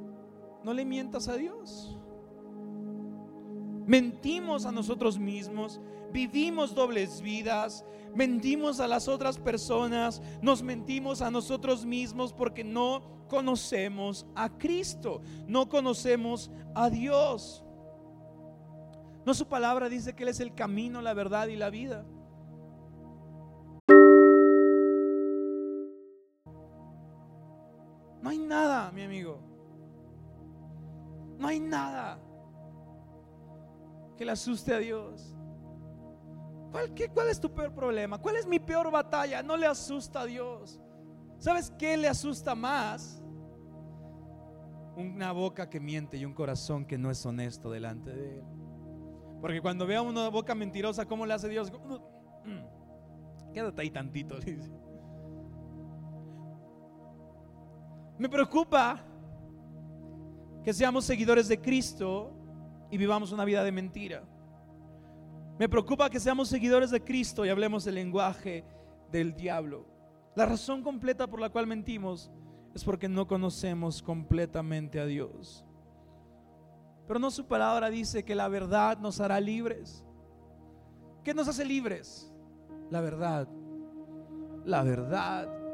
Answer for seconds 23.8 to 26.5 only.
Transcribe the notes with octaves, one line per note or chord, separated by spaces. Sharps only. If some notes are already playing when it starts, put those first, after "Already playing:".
D4 G4 D5 E6 A#6